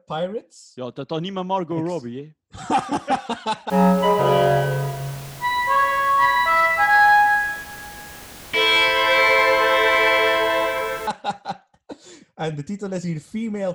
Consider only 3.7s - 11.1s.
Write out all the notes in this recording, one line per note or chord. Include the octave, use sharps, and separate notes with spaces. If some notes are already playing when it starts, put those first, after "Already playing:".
C#3 F#3
G#3 B5
D2 C#3
B5
C#5
B5
E5
G#5
E4 A4 C5 A5